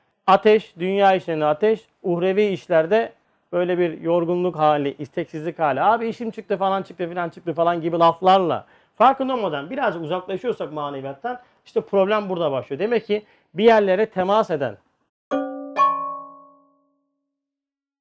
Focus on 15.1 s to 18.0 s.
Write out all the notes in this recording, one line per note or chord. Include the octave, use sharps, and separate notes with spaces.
C#4 C5 D5 D6
D5 D#5 G#5 A5 C6 C#6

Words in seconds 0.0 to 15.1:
ateş, dünya işlerinde ateş, uhrevi işlerde böyle bir yorgunluk hali, isteksizlik hali. Abi işim çıktı falan çıktı filan çıktı falan gibi laflarla farkında olmadan birazcık uzaklaşıyorsak maneviyattan işte problem burada başlıyor. Demek ki bir yerlere temas eden